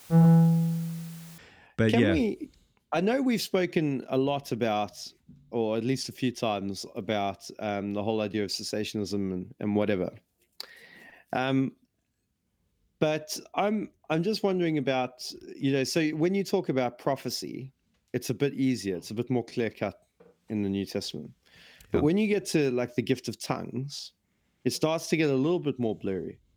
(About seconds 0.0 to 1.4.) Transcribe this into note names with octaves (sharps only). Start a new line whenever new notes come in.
E3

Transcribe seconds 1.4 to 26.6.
But Can yeah. We, I know we've spoken a lot about, or at least a few times, about um, the whole idea of cessationism and, and whatever. Um, but I'm I'm just wondering about you know so when you talk about prophecy, it's a bit easier, it's a bit more clear cut in the New Testament. But when you get to like the gift of tongues, it starts to get a little bit more blurry